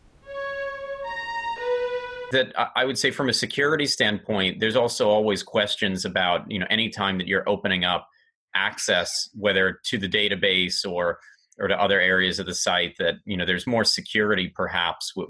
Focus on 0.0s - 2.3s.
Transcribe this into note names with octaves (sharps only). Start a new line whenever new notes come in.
C#5
A#5
B4